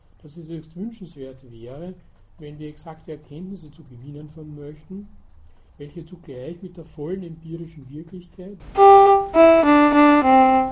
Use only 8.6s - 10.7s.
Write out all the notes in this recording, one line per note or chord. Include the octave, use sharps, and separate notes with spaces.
G4
E4
D4
D4
C4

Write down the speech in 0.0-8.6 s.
dass es höchst wünschenswert wäre, wenn wir exakte Erkenntnisse zu gewinnen vermöchten, welche zugleich mit der vollen empirischen Wirklichkeit